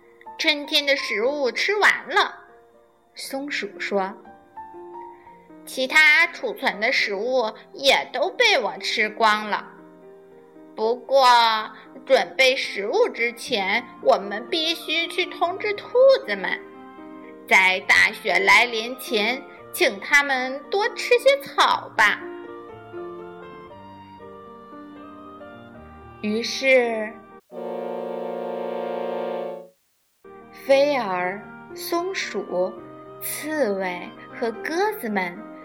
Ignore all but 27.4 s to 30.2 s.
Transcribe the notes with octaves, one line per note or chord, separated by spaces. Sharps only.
F3 A#3 F#4 A4 C#5 D5